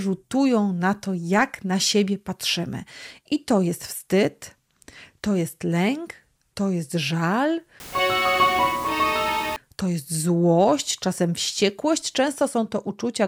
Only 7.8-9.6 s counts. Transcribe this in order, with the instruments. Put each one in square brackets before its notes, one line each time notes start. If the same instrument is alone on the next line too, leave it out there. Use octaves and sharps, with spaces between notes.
[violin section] F#4 C#5 F#5 [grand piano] C#6
[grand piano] E6
D#6
C#6
B5
C#6
[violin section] D#4 A4 D#5 [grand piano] C#6
[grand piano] C#6
E6